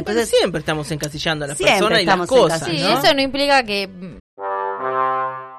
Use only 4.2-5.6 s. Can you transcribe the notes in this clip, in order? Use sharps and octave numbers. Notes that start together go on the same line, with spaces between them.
G2
C3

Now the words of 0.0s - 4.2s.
Pero Entonces, siempre estamos encasillando a las personas y las cosas, Sí. ¿no? eso no implica que,